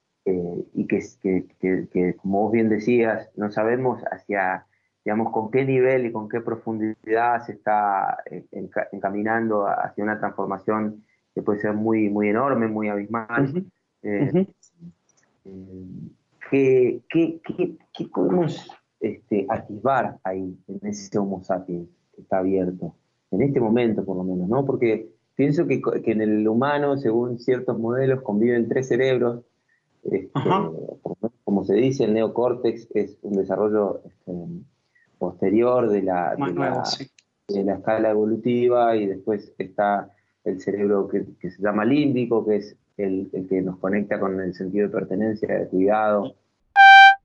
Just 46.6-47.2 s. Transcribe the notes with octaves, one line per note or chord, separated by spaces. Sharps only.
G5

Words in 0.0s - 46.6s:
y que, como vos bien decías, no sabemos hacia, digamos, con qué nivel y con qué profundidad se está eh, encaminando hacia una transformación que puede ser muy, muy enorme, muy abismal. Eh, ¿qué, podemos este, atisbar ahí, en ese Homo sapiens que está abierto? En este momento, por lo menos, ¿no? Porque pienso que, que en el humano, según ciertos modelos, conviven tres cerebros este, como se dice, el neocórtex es un desarrollo este, posterior de la, de, la, escala evolutiva y después está el cerebro que, se llama límbico, que es el, que nos conecta con el sentido de pertenencia, de cuidado.